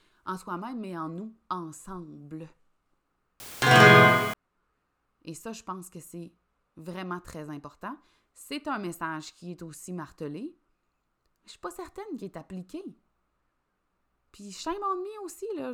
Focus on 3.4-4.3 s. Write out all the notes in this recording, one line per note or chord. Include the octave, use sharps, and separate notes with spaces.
A2 C3 F3 G#3 B3